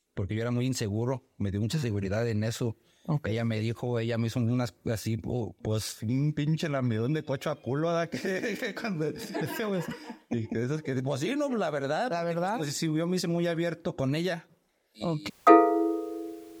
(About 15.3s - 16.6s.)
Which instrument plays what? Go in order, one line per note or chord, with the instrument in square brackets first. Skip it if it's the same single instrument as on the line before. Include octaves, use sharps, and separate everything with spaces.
[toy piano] E4 G#4 A4 B4 F5 D#6